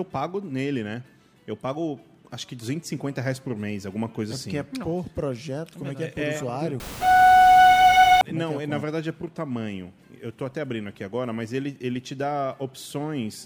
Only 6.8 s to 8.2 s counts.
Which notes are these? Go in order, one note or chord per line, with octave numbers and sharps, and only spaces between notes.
F#5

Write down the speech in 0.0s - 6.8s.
pago nele, né? Eu pago, acho que 250 reais por mês, alguma coisa É assim. porque é por projeto, como é que é por É, usuário?